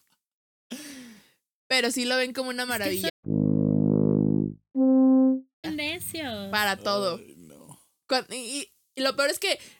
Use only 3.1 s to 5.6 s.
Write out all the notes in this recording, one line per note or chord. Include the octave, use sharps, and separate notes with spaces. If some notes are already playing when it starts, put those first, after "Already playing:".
G#1
C4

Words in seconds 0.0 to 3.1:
Pero sí lo ven como una maravilla.